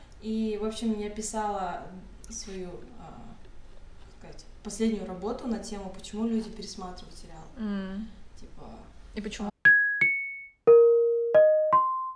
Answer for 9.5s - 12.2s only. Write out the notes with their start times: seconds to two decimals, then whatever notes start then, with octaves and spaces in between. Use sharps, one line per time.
9.65 G#6
10.01 C#7
10.67 A#4
11.34 D#5
11.73 C6